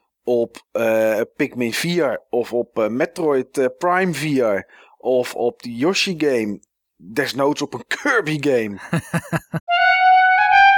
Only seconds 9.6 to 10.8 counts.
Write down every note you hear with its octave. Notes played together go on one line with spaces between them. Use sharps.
F5
F#5
G#5
G5